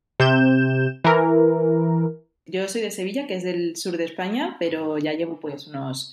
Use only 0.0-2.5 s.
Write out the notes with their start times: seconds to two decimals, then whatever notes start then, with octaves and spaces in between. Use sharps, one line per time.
0.20 C3 G6 E7
1.04 E3 A#4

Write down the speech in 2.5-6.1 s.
Yo soy de Sevilla, que es del sur de España, pero ya llevo pues unos